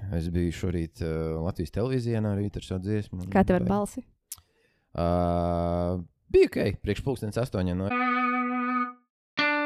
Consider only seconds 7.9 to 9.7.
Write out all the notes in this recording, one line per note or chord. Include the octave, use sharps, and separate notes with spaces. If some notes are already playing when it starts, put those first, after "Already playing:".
Already playing: B3
D4